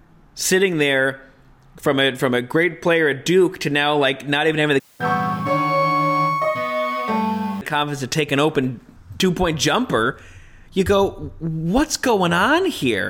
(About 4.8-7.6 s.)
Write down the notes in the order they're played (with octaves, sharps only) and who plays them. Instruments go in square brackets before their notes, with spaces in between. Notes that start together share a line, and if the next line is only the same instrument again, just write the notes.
[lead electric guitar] E2 G2 [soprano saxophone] B3 [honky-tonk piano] C#6 E6 G6
[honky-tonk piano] D3 C#5 [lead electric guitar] D#3 [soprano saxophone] C#6
[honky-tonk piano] D#5 [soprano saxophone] C#6
[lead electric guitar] B3
[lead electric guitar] G2 [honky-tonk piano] A3